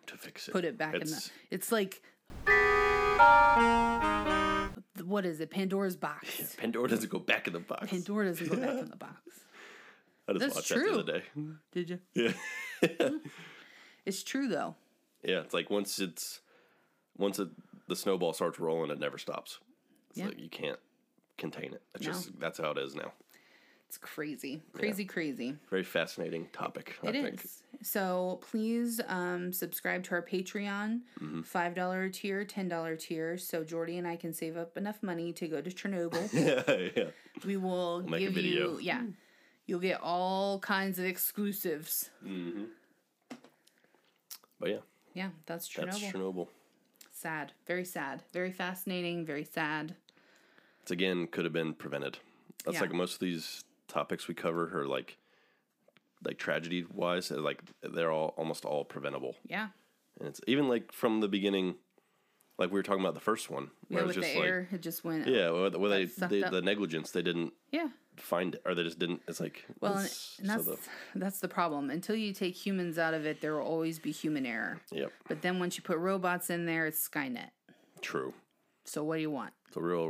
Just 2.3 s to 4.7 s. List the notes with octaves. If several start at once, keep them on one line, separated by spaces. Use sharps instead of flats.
B3 G4 G#4 A6 B6
C#4 D4 D5 G#5 A#5 F6
A#3
G#3 D#4
G3 D#4